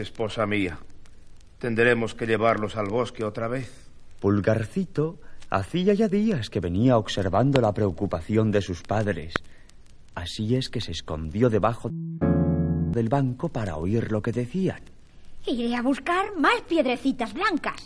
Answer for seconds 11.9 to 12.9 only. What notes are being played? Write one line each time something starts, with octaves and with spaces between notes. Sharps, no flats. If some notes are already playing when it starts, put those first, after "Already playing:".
Already playing: E3
E2 D3 F3 A3 C#4